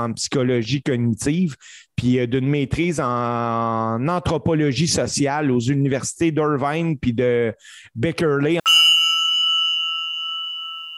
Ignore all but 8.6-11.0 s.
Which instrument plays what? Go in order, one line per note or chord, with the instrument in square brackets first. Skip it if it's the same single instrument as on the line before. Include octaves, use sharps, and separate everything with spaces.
[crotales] E6 F7 F#7